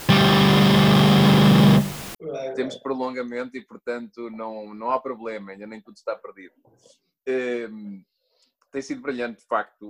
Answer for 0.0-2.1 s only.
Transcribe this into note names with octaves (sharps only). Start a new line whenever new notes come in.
D2 G3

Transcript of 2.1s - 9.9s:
Temos prolongamento e, portanto, não, não há problema, ainda nem tudo está perdido. Uh, tem sido brilhante, de facto,